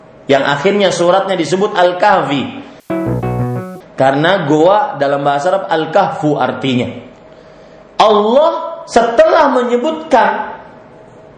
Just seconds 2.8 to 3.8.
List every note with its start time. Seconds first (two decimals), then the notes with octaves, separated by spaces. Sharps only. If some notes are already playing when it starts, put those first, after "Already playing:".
2.90 F#3 E4
3.06 B1
3.23 B1 F#4
3.39 B2
3.56 F#3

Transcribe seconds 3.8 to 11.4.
karena goa dalam bahasa Arab Al-Kahfu artinya. Allah setelah menyebutkan